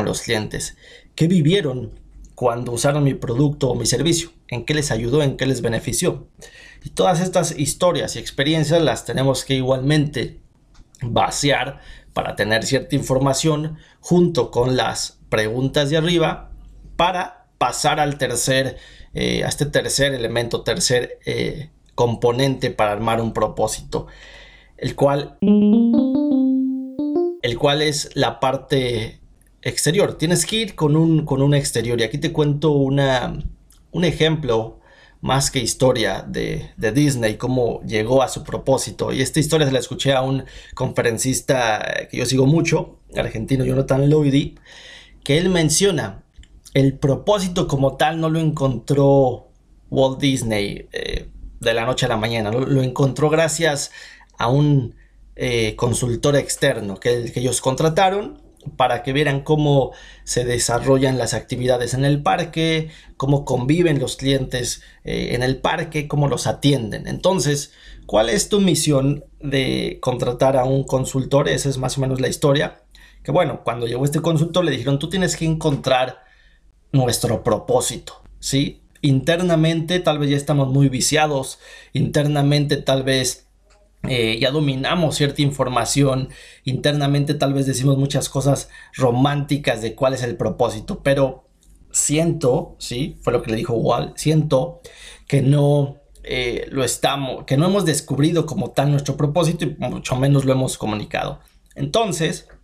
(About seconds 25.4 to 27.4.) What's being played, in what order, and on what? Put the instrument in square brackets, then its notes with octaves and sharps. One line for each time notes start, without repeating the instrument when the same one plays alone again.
[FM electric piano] G3
G#3
G#3
A#3
D4
C4
D4
C4
D4
F4